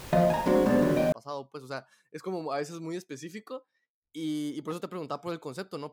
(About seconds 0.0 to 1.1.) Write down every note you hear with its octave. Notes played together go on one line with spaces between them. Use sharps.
D#2 F3 D#5 F5
G#5 A#5
F#3 G#3 C4 D4 F#4
F#2 B2 G3 G#3 C4 D4
F2 D3 D#3 F#3 G3
E2 D#5 G5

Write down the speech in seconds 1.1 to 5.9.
pasado, pues, o sea, es como a veces muy específico y, y por eso te preguntaba por el concepto, ¿no?